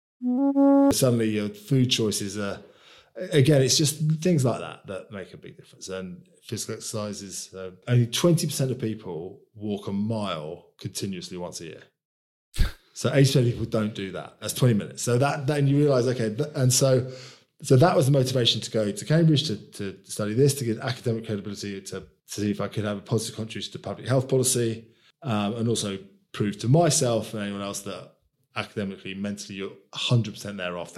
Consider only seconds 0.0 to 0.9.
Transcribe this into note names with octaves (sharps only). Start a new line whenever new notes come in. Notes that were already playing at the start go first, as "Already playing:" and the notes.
B3
C#4
C#4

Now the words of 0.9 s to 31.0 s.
suddenly your food choices are again, it's just things like that that make a big difference. And physical exercise is uh, only twenty percent of people walk a mile continuously once a year. So eighty percent people don't do that. That's twenty minutes. So that then you realise, okay, and so so that was the motivation to go to Cambridge to, to study this to get academic credibility to, to see if I could have a positive contribution to public health policy, um, and also prove to myself and anyone else that academically, mentally, you're hundred percent there after.